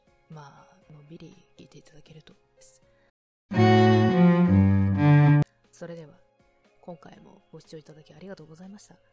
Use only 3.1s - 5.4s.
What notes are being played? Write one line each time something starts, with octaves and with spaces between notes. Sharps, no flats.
A2 F#4
F3
G2
D3